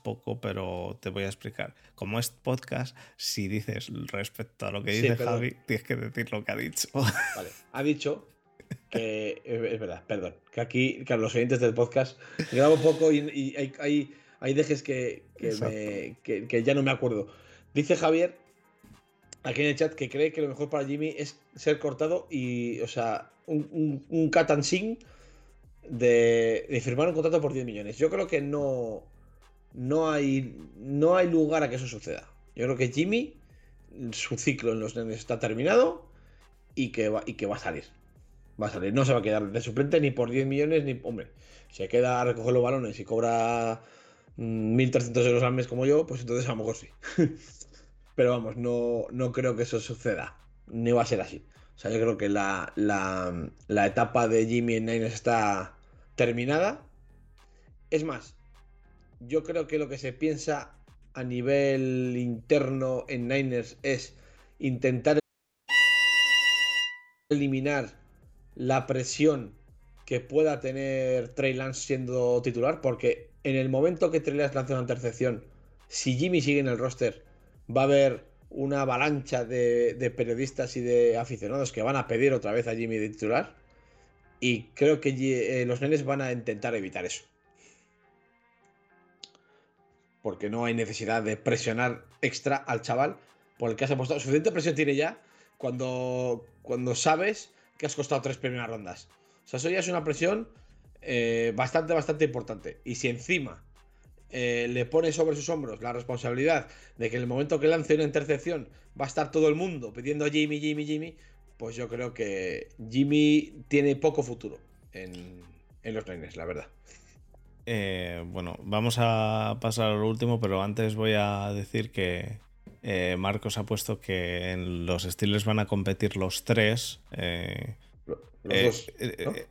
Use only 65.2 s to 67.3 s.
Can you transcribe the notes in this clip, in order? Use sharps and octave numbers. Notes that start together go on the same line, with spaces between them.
B5 F7